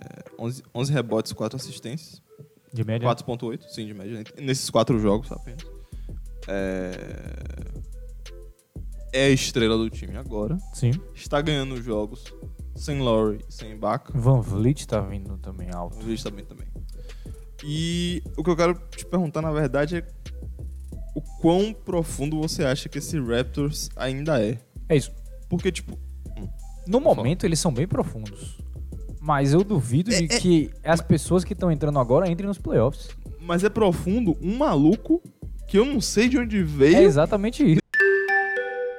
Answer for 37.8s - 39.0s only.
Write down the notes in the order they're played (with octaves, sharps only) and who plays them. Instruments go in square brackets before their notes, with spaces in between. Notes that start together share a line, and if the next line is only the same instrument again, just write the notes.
[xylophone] A6
G4 G6
G5 A6
B4